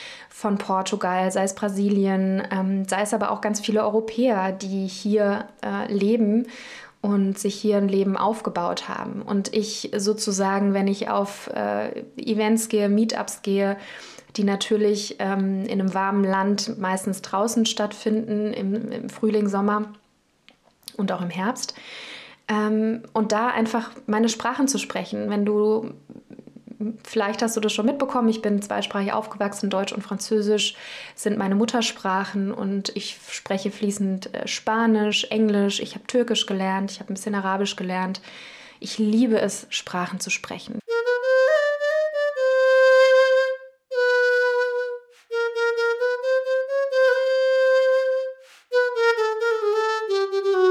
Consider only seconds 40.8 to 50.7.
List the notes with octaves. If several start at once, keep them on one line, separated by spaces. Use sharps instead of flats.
A#4
B4
C5
D#5
D5
D5
D#5
D5
C5
C5
B4
A#4
A#4
A#4
B4
C5
C5
C#5
C5
B4
C5
B4
A#4
A4
A#4
A4
G#4
A4
G4
G4
G4
F#4